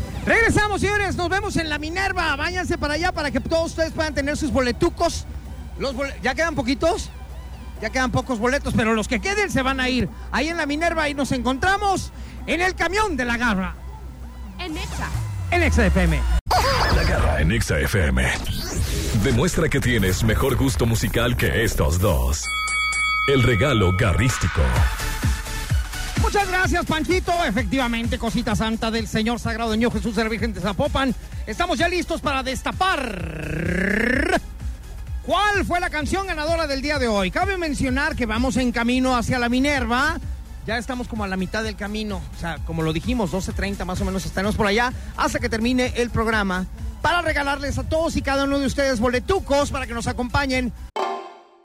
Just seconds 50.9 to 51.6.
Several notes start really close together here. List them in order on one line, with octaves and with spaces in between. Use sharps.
A4 G4 F4